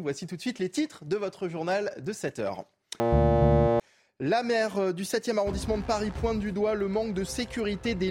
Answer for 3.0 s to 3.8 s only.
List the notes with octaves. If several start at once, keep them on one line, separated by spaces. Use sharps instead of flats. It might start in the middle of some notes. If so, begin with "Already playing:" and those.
Already playing: A#2
D2
D2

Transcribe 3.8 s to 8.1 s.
La maire du 7e arrondissement de Paris pointe du doigt le manque de sécurité des